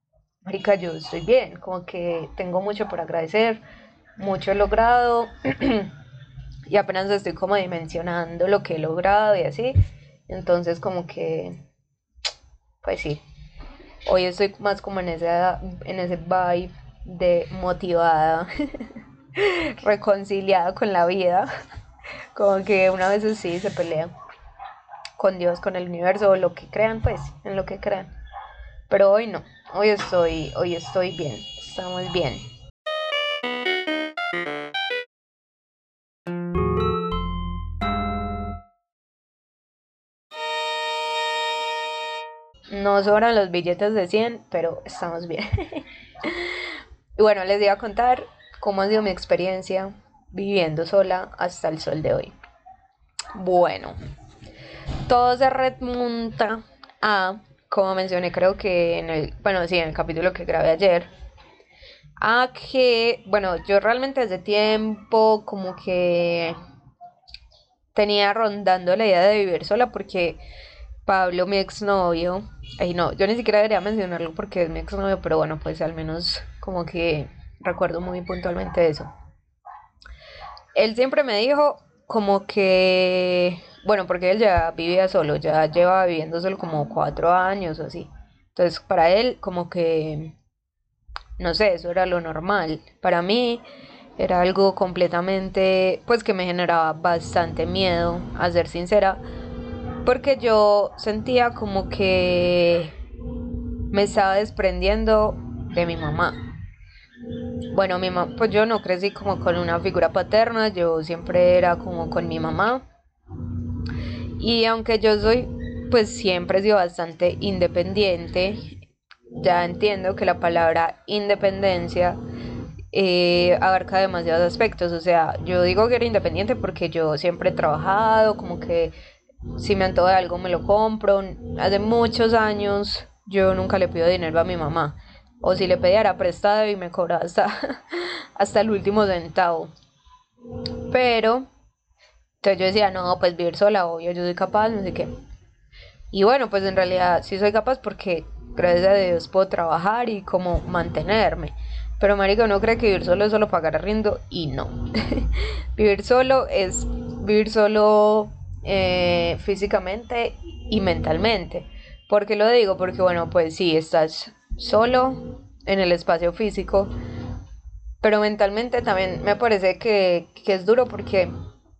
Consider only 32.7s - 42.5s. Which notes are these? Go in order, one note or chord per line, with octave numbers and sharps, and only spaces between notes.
D#5
D5
B3
F#4
D#4
F5
F3
D3
G5
B4
F3
D#2 A2 F#4 G#4
A4 E6
E1 C6
G#2 G3 G#3 F5 E6
A#4 D#5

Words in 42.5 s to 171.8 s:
No sobran los billetes de 100, pero estamos bien. y bueno, les voy a contar cómo ha sido mi experiencia viviendo sola hasta el sol de hoy. Bueno, todo se remonta a, como mencioné, creo que en el, bueno, sí, en el capítulo que grabé ayer, a que, bueno, yo realmente desde tiempo como que tenía rondando la idea de vivir sola porque Pablo, mi exnovio, ay no, yo ni siquiera debería mencionarlo porque es mi exnovio, pero bueno, pues al menos como que recuerdo muy puntualmente eso. Él siempre me dijo como que, bueno, porque él ya vivía solo, ya lleva viviendo solo como cuatro años o así. Entonces, para él, como que, no sé, eso era lo normal. Para mí, era algo completamente, pues que me generaba bastante miedo, a ser sincera porque yo sentía como que me estaba desprendiendo de mi mamá. Bueno, mi mamá, pues yo no crecí como con una figura paterna, yo siempre era como con mi mamá. Y aunque yo soy, pues siempre he sido bastante independiente, ya entiendo que la palabra independencia eh, abarca demasiados aspectos. O sea, yo digo que era independiente porque yo siempre he trabajado, como que si me antoja de algo me lo compro. Hace muchos años yo nunca le pido dinero a mi mamá. O si le pedía prestado y me cobraba hasta, hasta el último centavo. Pero, entonces yo decía, no, pues vivir sola, obvio, yo soy capaz, no sé qué. Y bueno, pues en realidad sí soy capaz porque gracias a Dios puedo trabajar y como mantenerme. Pero marico, no cree que vivir solo es solo pagar arriendo y no. vivir solo es vivir solo eh, físicamente y mentalmente. ¿Por qué lo digo? Porque bueno, pues sí, estás solo en el espacio físico, pero mentalmente también me parece que, que es duro porque